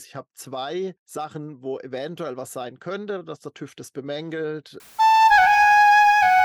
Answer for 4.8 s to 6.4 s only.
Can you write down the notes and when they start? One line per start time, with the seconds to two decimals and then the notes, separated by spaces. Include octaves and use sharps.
4.99 A5
5.30 G#5
5.38 F#5
5.47 G#5
6.22 F#5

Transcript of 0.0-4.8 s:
Ich habe zwei Sachen, wo eventuell was sein könnte, dass der TÜV das bemängelt.